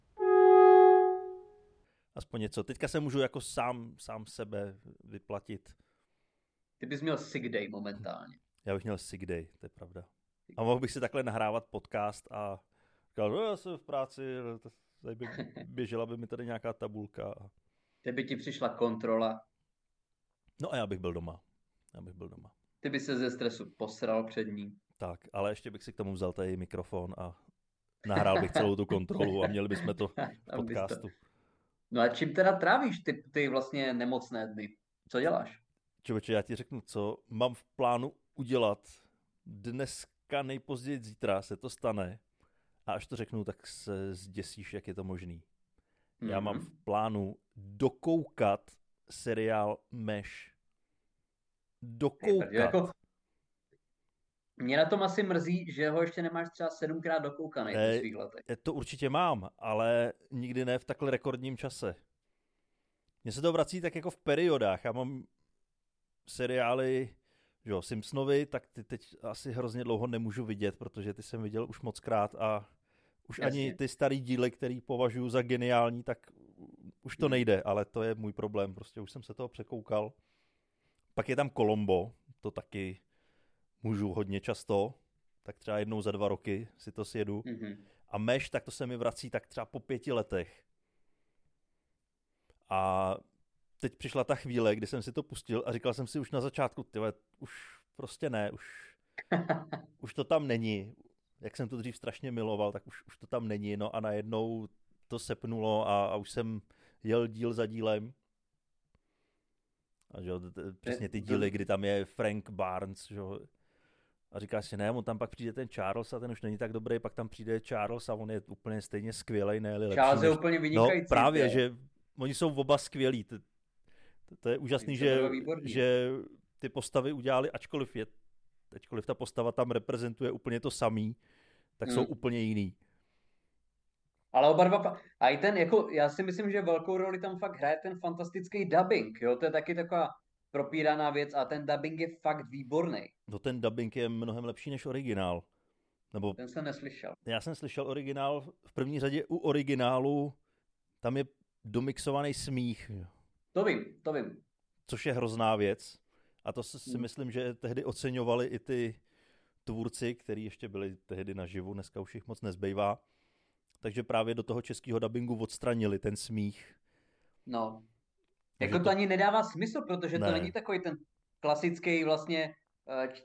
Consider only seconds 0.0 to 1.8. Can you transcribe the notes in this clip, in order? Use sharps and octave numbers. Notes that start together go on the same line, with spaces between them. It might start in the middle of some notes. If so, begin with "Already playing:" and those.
F#4 G#4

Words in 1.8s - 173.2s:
aspoň něco. Teďka se můžu jako sám, sám sebe vyplatit. Ty bys měl sick day momentálně. Já bych měl sick day, to je pravda. A mohl bych si takhle nahrávat podcast a říkal, no já jsem v práci, tady by běžela by mi tady nějaká tabulka. A... Ty ti přišla kontrola. No a já bych byl doma. Já bych byl doma. Ty by se ze stresu posral před ním. Tak, ale ještě bych si k tomu vzal tady mikrofon a nahrál bych celou tu kontrolu a měli bychom to v podcastu. No a čím teda trávíš ty, ty vlastně nemocné dny? Co děláš? Čověče, já ti řeknu, co mám v plánu udělat. Dneska nejpozději zítra se to stane a až to řeknu, tak se zděsíš, jak je to možný. Mm-hmm. Já mám mhm. v plánu dokoukat seriál Mesh. Dokoukat. Hey, jako, mě na tom asi mrzí, že ho ještě nemáš třeba sedmkrát dokoukaný e, po svých letech. To určitě mám, ale nikdy ne v takhle rekordním čase. Mně se to vrací tak jako v periodách. Já mám seriály, že jo, Simpsonovi, tak ty teď asi hrozně dlouho nemůžu vidět, protože ty jsem viděl už moc krát a už Jasně. ani ty starý díly, který považuji za geniální, tak už to nejde, ale to je můj problém, prostě už jsem se toho překoukal. Pak je tam Colombo, to taky můžu hodně často, tak třeba jednou za dva roky si to sjedu. Mm-hmm. A Meš, tak to se mi vrací tak třeba po pěti letech. A teď přišla ta chvíle, kdy jsem si to pustil a říkal jsem si už na začátku, tyhle, už prostě ne, už, už to tam není. Jak jsem to dřív strašně miloval, tak už, už to tam není. No a najednou to sepnulo a, a už jsem jel díl za dílem. A že přesně ty díly, kdy tam je Frank Barnes, že A říká si, ne, on tam pak přijde ten Charles a ten už není tak dobrý, pak tam přijde Charles a on je úplně stejně skvělý, ne lepší. Charles je než... úplně vynikající. No právě, je. že oni jsou oba skvělí. To, to, to je úžasný, že, že ty postavy udělali, ačkoliv je ačkoliv ta postava tam reprezentuje úplně to samý, tak hmm. jsou úplně jiný. Ale oba dva, a i ten, jako, já si myslím, že velkou roli tam fakt hraje ten fantastický dubbing, jo, to je taky taková propíraná věc a ten dubbing je fakt výborný. No ten dubbing je mnohem lepší než originál. Nebo... Ten jsem neslyšel. Já jsem slyšel originál, v první řadě u originálu tam je domixovaný smích. To vím, to vím. Což je hrozná věc. A to si hmm. myslím, že tehdy oceňovali i ty tvůrci, kteří ještě byli tehdy naživu, dneska už jich moc nezbývá. Takže právě do toho českého dubbingu odstranili ten smích. No. Jako to... to ani nedává smysl, protože ne. to není takový ten klasický vlastně